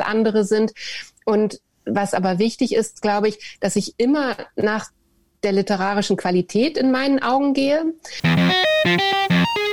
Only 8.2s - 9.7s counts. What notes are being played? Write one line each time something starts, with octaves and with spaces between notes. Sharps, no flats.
E2
F2
F#4
D#5
F3
G4
G4
F2
A#5
G#4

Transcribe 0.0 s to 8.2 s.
andere sind. Und was aber wichtig ist, glaube ich, dass ich immer nach der literarischen Qualität in meinen Augen gehe